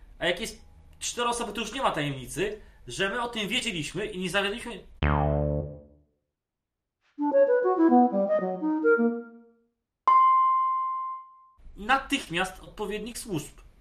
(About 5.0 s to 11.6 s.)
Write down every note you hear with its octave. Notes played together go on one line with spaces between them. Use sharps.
D2
D4
C#5
B4
F#4
E4
B3
G3
D#5
F#3
D#4
A#4
A#3
C6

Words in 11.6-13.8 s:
natychmiast odpowiednich służb,